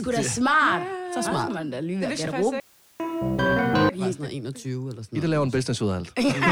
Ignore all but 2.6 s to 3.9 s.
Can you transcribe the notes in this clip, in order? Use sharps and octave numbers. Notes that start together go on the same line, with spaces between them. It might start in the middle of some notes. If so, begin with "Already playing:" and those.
E4
C2
B1 C3 C#5 B5 G6
A#3 F#5
G#2 D#3 B4 C5